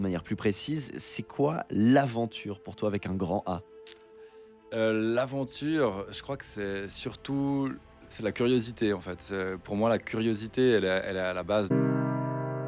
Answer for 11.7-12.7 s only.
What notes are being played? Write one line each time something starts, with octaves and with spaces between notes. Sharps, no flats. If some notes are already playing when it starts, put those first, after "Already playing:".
Already playing: C3 D#3 G3